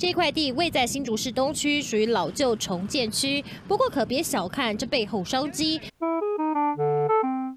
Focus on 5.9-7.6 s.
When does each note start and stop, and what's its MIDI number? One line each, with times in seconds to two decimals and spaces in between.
6.02 6.20 64
6.21 6.34 68
6.38 6.52 63
6.55 6.71 62
6.77 7.05 50
7.09 7.20 69
7.23 7.50 60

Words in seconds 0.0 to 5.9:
这块地位在新竹市东区，属于老旧重建区。不过可别小看这背后商机。